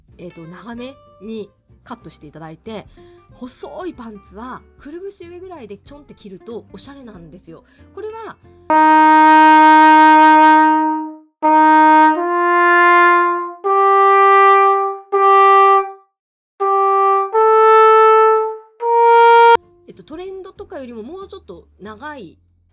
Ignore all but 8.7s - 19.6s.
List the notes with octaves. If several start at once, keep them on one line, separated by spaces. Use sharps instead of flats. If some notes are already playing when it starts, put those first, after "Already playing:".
Already playing: D#4
D#4
F4
G4
G4
G4
A4
A#4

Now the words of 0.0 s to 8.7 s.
えっと、長めにカットしていただいて、細いパンツはくるぶし上ぐらいでちょんって切るとおしゃれなんですよ。これは、